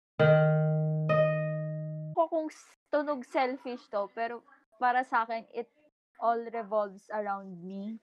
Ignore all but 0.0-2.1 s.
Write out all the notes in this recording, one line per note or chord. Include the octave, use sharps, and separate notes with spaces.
D#3
D#5